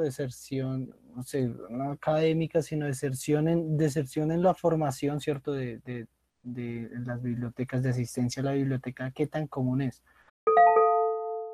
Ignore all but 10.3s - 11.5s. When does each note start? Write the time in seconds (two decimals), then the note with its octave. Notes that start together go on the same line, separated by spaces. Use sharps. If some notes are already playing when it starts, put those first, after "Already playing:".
10.47 A4
10.57 F5
10.67 A5
10.76 A4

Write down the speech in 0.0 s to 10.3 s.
Deserción, no sé, académica, sino deserción en, deserción en la formación, ¿cierto? De, de las bibliotecas de asistencia a la biblioteca, ¿qué tan común es?